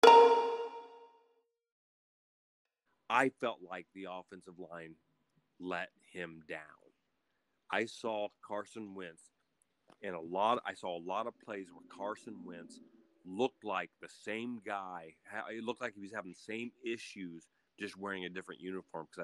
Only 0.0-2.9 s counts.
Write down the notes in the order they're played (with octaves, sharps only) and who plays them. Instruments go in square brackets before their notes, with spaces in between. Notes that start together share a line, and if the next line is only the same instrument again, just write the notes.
[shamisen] A#4 A#5